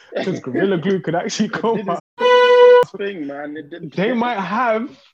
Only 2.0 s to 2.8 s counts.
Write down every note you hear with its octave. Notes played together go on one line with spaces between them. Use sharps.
B4